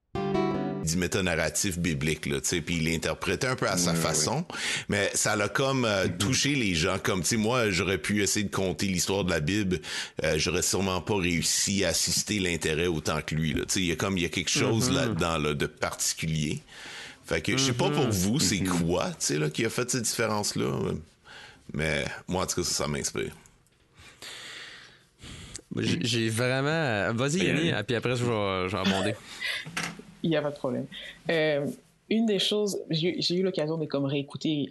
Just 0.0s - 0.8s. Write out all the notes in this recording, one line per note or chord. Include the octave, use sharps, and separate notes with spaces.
D3 G3 F4 G4
E4 F#4
C4
B3 C#4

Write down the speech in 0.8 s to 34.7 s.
du métanarratif biblique, là, tu sais, puis il l'interprétait un peu à sa façon, mais ça l'a comme euh, mm-hmm. touché les gens, comme, tu sais, moi, j'aurais pu essayer de compter l'histoire de la Bible, euh, j'aurais sûrement pas réussi à assister l'intérêt autant que lui, là, tu sais, il y a comme, il y a quelque chose mm-hmm. là-dedans, là, de particulier. Fait que, je sais pas pour mm-hmm. vous, c'est quoi, tu sais, là, qui a fait cette différence-là, mais moi, en tout cas, ça, ça m'inspire. J'ai vraiment. Vas-y, Yanni, puis après, je vais, je Il n'y a pas de problème. Euh, une des choses, j'ai eu l'occasion de comme réécouter